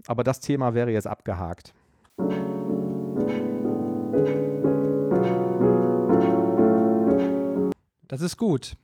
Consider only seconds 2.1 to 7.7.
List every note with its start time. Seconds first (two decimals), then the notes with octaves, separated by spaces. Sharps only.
2.18 C#3 F#3 A3 D4
2.67 C#3 F#3 A3 D4
3.15 A2 G#3 B3 D4
3.65 A2 G#3 B3 D4
4.13 D3 G#3 C#4 G#4 B4
4.62 D3 G#3 C#4 G#4 B4
5.11 B2 F#3 B3 F4 G#4
5.59 B2 F#3 B3 F4 G#4
6.09 A2 F#3 A3 C#4 F4
6.57 A2 F#3 A3 C#4 F4
7.07 F#3 C#4 G#4 C#5
7.55 F#3 C#4 G#4